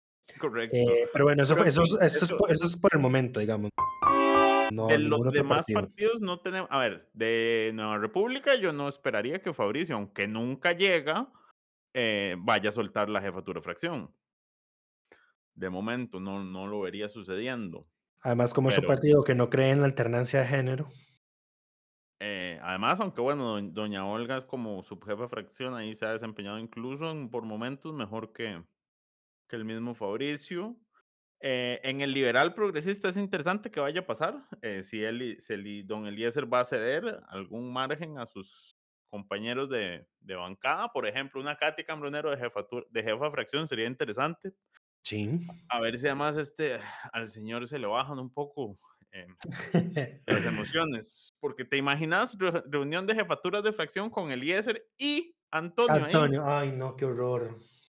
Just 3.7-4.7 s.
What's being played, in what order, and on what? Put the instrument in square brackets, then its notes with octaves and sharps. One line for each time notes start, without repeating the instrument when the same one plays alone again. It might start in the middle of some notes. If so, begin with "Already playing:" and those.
[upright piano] C6
D6
[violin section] C#4 E4 G4 [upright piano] C#6
[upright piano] D6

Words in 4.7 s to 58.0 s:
no de los demás partido. partidos no tenemos. A ver, de Nueva República, yo no esperaría que Fabricio, aunque nunca llega, eh, vaya a soltar la jefatura de fracción. De momento, no, no lo vería sucediendo. Además, como es un pero- partido que no cree en la alternancia de género, Eh, además, aunque bueno, doñ- doña Olga es como subjefa de fracción, ahí se ha desempeñado incluso en- por momentos mejor que, que el mismo Fabricio. Eh, en el liberal progresista es interesante que vaya a pasar. eh, si él, si el- don Eliezer va a ceder algún margen a sus compañeros de, de bancada, por ejemplo, una Katy Cambronero de, jefatura, de jefa de fracción sería interesante. sí. A ver si además este, al señor se le bajan un poco eh, las emociones. Porque te imaginas re- reunión de jefaturas de fracción con Eliezer y Antonio. ahí? Antonio, ay no, qué horror.